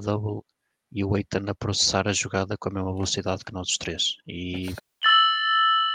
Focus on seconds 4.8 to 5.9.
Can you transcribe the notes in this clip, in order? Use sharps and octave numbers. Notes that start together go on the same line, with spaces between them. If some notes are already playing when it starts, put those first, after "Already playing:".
E6 A6 F#7 G7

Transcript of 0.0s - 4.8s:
double e o Eitan a processar a jogada com a mesma velocidade que nós os três. E